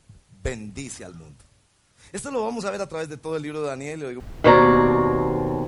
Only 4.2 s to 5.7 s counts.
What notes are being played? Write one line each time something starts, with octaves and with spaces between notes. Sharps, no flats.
D#2 B2 C4 C#5 D5 A#5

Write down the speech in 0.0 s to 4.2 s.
bendice al mundo. Esto lo vamos a ver a través de todo el libro de Daniel, lo digo